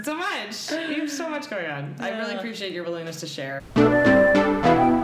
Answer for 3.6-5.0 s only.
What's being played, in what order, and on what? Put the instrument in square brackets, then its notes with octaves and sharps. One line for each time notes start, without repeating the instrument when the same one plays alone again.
[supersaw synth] B2 A3 D4 [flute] A4
[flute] D5
[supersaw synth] A2 G3 C4
G3 D4 A4
[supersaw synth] E2 B2 B3 E4 [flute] F5
[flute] G5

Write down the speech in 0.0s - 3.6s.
so much. You have so much going on. I really appreciate your willingness to share